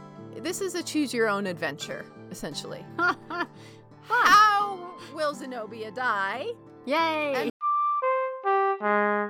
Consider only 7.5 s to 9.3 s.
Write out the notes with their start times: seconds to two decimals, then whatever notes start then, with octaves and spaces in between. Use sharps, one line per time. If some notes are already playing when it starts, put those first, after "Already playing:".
7.63 D6
8.02 C5
8.45 G4
8.83 G#3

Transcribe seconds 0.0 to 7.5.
This is a choose your own adventure, essentially. How will Zenobia die? Yay!